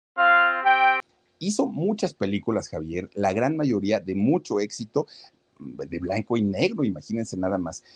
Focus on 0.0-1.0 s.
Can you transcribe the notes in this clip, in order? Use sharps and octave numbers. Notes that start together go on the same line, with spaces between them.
C4 F4 F5
C4 G4 G5